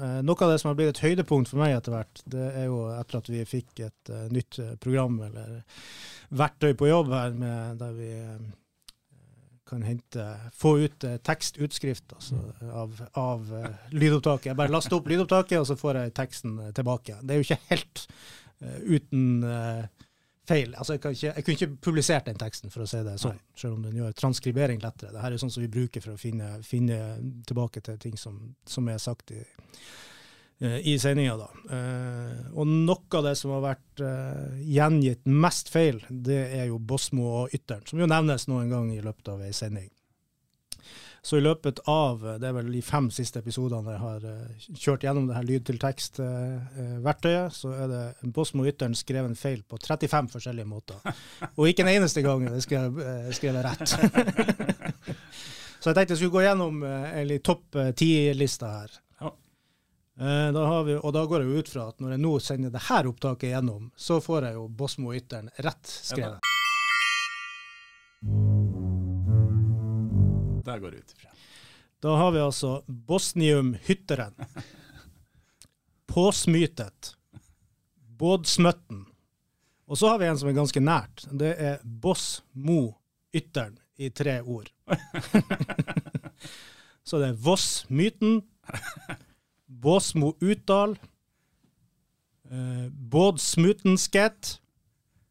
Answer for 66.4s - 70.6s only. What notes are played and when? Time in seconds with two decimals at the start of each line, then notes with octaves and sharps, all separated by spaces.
66.43 D6 F6 B6 C#7 G7
66.61 C7 E7
66.88 F6 A#6 C7 G7
67.01 A#6 D#7 F7 G7
68.24 G#1
68.70 F#2
69.25 A2
69.66 A2
70.11 G1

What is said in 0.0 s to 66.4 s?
noe av det som har blitt et høydepunkt for meg etter hvert, det er jo etter at vi fikk et nytt program eller verktøy på jobb her, med, der vi kan hente, få ut eh, tekstutskrift altså, av, av eh, lydopptaket. Jeg bare laster opp lydopptaket, og så får jeg teksten eh, tilbake. Det er jo ikke helt uten feil. Altså, jeg, ikke, jeg, kunne ikke publisert den teksten, for å si det sånn, selv om den gjør transkribering lettere. Dette er sånn som vi bruker for å finne, finne tilbake til ting som, som er sagt i Eh, i sendinga, da. Eh, og noe av det som har vært eh, gjengitt mest feil, det er jo Bosmo og Ytteren, som jo nevnes noen gang i løpet av ei sending. Så i løpet av det er vel de fem siste episodene jeg har kjørt gjennom det her lyd-til-tekst-verktøyet, så er det Bosmo Ytteren skrevet en feil på 35 forskjellige måter. Og ikke en eneste gang er det skrevet rett. så jeg tenkte jeg skulle gå gjennom en topp ti-lista her. Eh, da vi, og da går jeg ut fra at når jeg nå sender det her opptaket gjennom, så får jeg jo Bosmo Ytteren rett skrevet.